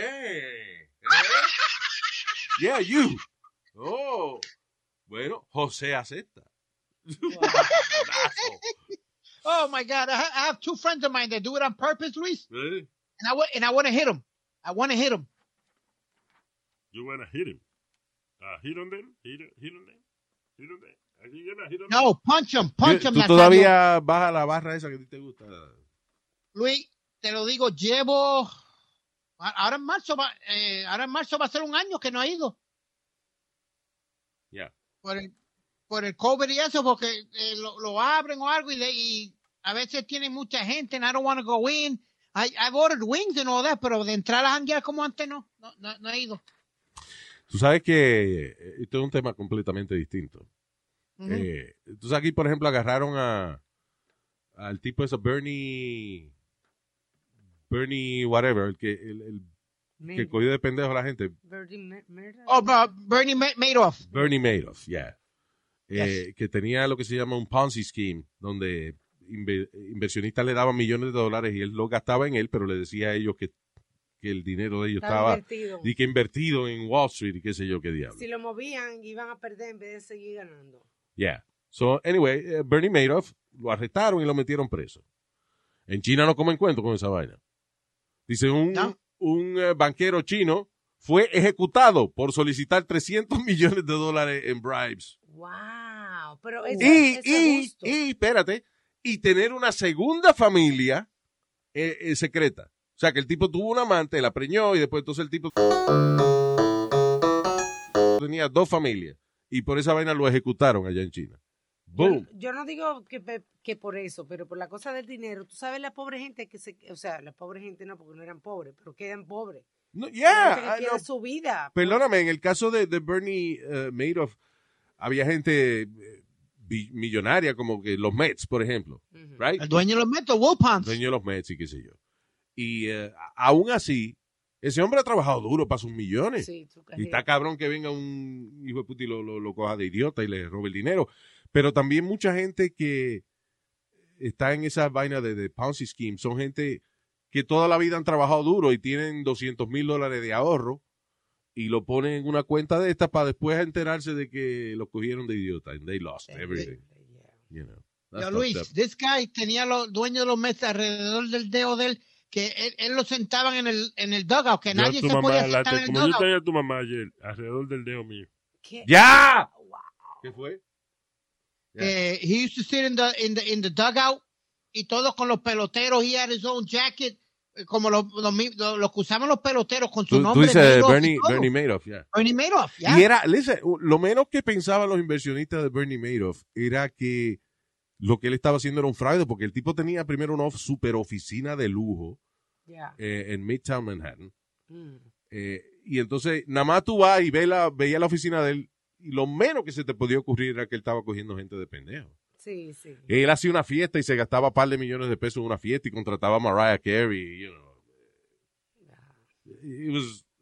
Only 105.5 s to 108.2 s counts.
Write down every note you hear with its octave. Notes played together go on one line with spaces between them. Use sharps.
G#2
F#4
D2
C#3
A2
C#3
E3
F#3
G#5
G#2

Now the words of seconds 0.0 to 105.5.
¿Eh? Yeah, you. Oh. Bueno, José acepta. Oh my God. I, ha- I have two friends of mine that do it on purpose, Luis. Really? And I, and I want to hit them. I want to hit them. You wanna hit him. Uh, hit on them, hit, hit on them, hit on them. Are you gonna hit on them? No, punch them. Punch them. Tú todavía vas a la barra esa que a ti te gusta. Luis, te lo digo, llevo. Ahora en marzo va, eh, ahora en marzo va a ser un año que no ha ido. Ya. Por el, por el COVID y eso, porque eh, lo, lo abren o algo y, de- y a veces tiene mucha gente and I don't want to go in. I, I've ordered wings and all that, pero de entrar a janguear como antes no, no, no, no he ido. Tú sabes que eh, esto es un tema completamente distinto. Eh, tú sabes aquí, por ejemplo, agarraron a al tipo ese Bernie Bernie whatever, el que el, el que cogió de pendejo a la gente, Mer- Murder. Oh, Bernie Ma- Madoff. Bernie Madoff, yeah. Eh, Yes. que tenía lo que se llama un Ponzi scheme, donde inve- inversionistas le daban millones de dólares y él lo gastaba en él, pero le decía a ellos que, que el dinero de ellos Estaba estaba invertido. y que invertido en Wall Street y qué sé yo qué diablo. Si lo movían, iban a perder en vez de seguir ganando. Yeah. So, anyway, eh, Bernie Madoff lo arrestaron y lo metieron preso. En China no comen cuento con esa vaina. Dice, un, No. un eh, banquero chino fue ejecutado por solicitar 300 millones de dólares en bribes. Wow. Pero Y, es y, justo. y, espérate, y tener una segunda familia eh, eh, secreta. O sea, que el tipo tuvo un amante, la preñó y después entonces el tipo